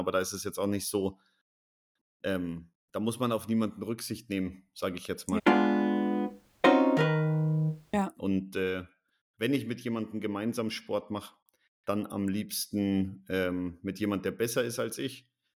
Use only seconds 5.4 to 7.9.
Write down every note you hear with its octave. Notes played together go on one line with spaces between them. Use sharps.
G#3 B3 D4 F4
C4 C#4 D#4 F4 F#4 C5
D#3 A#4 B4